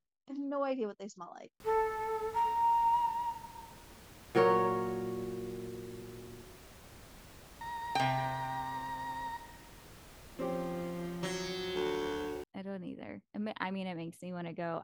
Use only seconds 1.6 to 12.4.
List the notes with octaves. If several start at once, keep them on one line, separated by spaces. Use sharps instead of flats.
A4
A#5
A#2 F#3 A#4 C#5
A#5
C3 G5
F3 C4 C#4 G4
F#3
D2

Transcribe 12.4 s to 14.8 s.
I don't either. I mean, it makes me want to go.